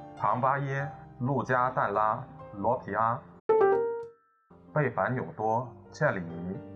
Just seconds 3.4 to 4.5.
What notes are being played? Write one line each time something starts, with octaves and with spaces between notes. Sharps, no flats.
A4
G4
A#4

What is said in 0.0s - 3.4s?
庞巴耶、路加旦拉、罗皮阿、